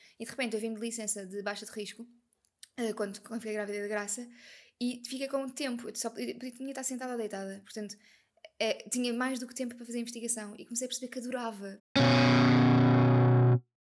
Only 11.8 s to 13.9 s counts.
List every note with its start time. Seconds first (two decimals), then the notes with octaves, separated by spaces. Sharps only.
11.96 B2 C#4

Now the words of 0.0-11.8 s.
E de repente eu vim de licença de baixa de risco, uh, quando, quando fiquei grávida de graça, e fica com o tempo, eu só podia, estar sentada ou deitada. Portanto, é, tinha mais do que tempo para fazer investigação e comecei a perceber que adorava,